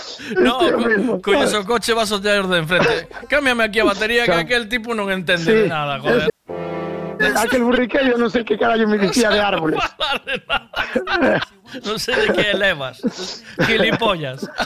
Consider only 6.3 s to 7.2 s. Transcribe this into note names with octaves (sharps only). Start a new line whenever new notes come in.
F2 E3 G3 B4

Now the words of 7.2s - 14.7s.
ese- aquel burriqueño non sei que carallo me dicía de árboles. Non sei de que levas. Gilipollas.